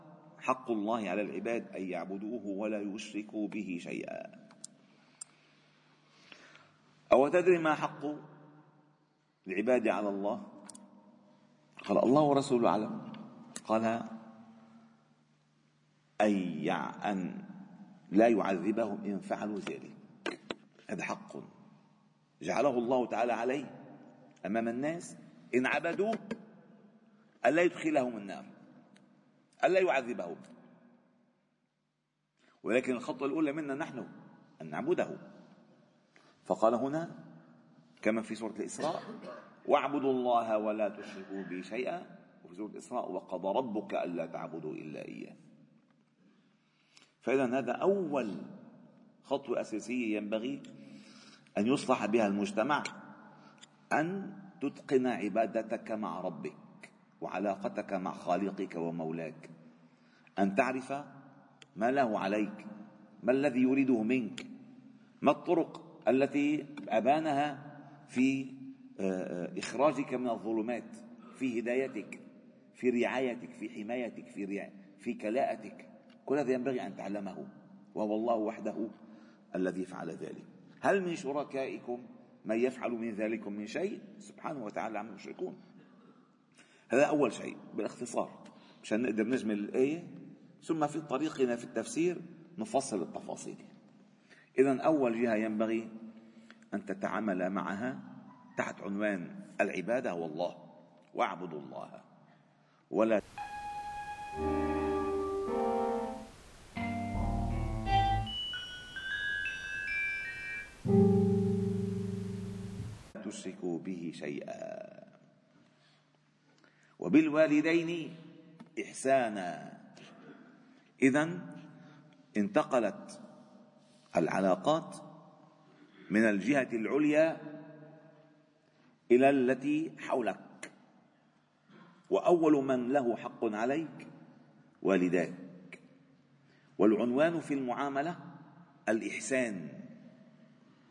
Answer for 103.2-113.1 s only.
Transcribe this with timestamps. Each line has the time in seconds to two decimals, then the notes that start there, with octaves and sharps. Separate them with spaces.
103.38 G#5
104.33 D#2 D4 G4
105.48 A3 A#3 C4
106.77 G2 A#3 F5
107.14 D#1 A3
107.50 A2
107.86 G#1 G4
108.27 F#7
108.53 F#6
108.96 G6
109.11 G#6
109.45 E7
109.64 G6
109.87 D7
110.25 A#6
110.85 G#2 B2 F#3 G#3 G4 G#4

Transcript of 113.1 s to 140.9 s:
تشركوا به شيئا. وبالوالدين إحسانا. إذا انتقلت العلاقات من الجهة العليا إلى التي حولك. وأول من له حق عليك والداك. والعنوان في المعاملة الإحسان.